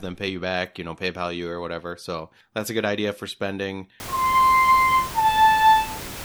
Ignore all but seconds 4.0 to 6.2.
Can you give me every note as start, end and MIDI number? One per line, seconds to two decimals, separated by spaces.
4.11 5.03 84
5.17 5.88 81